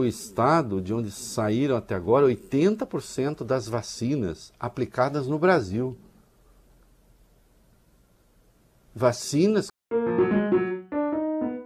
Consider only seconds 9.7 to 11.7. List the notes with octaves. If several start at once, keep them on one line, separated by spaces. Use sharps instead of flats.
A#3
F3
F#3
G#3
F#3
D4
D#4
B3